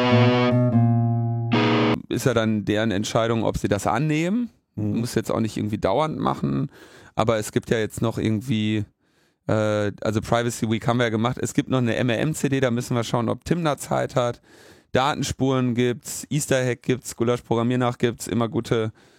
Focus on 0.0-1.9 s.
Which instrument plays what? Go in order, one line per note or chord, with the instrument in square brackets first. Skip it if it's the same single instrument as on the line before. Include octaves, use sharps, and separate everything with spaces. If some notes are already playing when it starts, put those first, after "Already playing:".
Already playing: [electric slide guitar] B3 F#4 B4 D#5
[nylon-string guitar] A#2
B2
B2
A#2
[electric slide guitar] A#3 D#4 G#4 B4